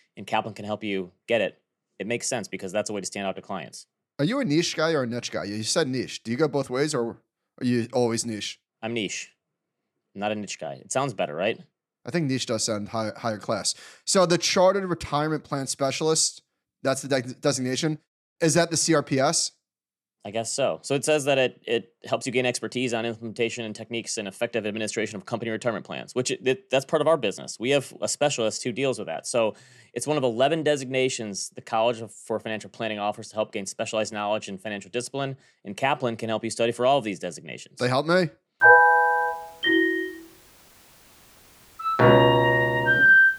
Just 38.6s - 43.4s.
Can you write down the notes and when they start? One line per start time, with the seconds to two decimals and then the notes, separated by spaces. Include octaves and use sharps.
38.61 B4 E5 G#5 B5 G6
39.63 E4 F#4 A#6 G7
41.79 E6
41.99 C#2 B2 A#5
42.85 G6